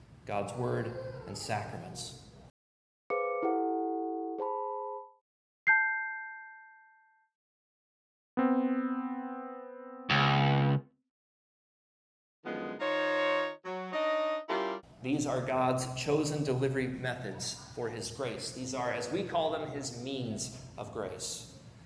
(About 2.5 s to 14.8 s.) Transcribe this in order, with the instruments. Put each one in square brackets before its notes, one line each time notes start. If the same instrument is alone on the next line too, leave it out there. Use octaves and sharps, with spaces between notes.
[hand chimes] G#4 B4 C5 F5 D6 C#7
E4 G4 A4 F#5
G#4 C5 A5 B5
[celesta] A5 G6 C7
[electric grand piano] B3 C4
[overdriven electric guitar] C#2
[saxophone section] F#2 D3 D#3 F3 G#3 B3
D#3 D#4 F4 C5 C#5
F#3
D4 D#4 C#5 D#5
G3 C#4 E4 F4 G4 A#4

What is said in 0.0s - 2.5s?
God's word and sacraments.